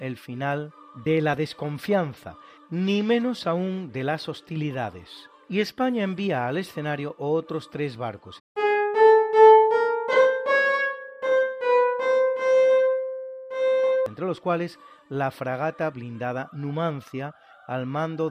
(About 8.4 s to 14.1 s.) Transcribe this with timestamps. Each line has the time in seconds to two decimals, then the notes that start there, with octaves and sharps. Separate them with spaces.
8.57 G#4
8.95 A4
9.33 A4
9.71 A#4
10.09 C5
10.47 C#5
11.23 C5
11.61 B4
12.00 C5
12.38 C5
13.52 C5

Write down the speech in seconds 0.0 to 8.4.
el final de la desconfianza, ni menos aún de las hostilidades. Y España envía al escenario otros tres barcos,